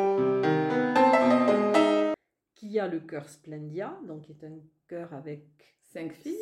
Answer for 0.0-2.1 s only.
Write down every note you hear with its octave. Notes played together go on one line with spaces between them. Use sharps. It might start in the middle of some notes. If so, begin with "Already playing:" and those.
Already playing: G3 G5
C3
D#3
B3
C4 A5
E5
B2
D#5
G#3 D#5
D#4 E5